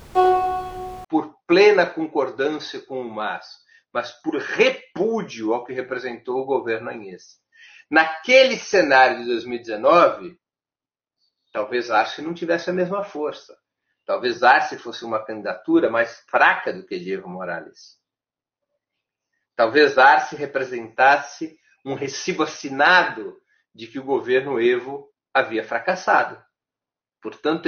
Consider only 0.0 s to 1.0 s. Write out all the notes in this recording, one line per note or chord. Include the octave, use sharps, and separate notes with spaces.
F#4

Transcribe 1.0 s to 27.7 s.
por plena concordância com o MAS, mas por repúdio ao que representou o governo Agnès. Naquele cenário de 2019, talvez Arce não tivesse a mesma força. Talvez Arce fosse uma candidatura mais fraca do que Diego Morales. Talvez Arce representasse um recibo assinado de que o governo Evo havia fracassado. Portanto,